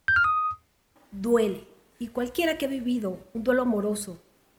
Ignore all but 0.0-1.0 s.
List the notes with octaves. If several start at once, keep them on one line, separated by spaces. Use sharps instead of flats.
G6
F6
D#6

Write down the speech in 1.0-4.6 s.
duele. Y cualquiera que ha vivido un duelo amoroso